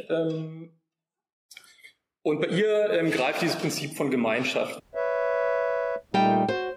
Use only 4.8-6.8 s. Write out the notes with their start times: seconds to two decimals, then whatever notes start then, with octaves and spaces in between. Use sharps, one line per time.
4.95 B4 C#5 E5
6.14 A#2 G3 A3 D#4 G5
6.48 F#4 C5